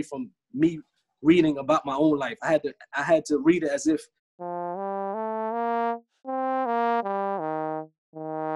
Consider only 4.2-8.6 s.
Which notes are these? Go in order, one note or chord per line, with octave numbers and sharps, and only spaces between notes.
F3
G3
A3
A#3
C4
A#3
G3
D#3
D#3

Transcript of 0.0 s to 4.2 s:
from me reading about my own life. I had to I had to read it as if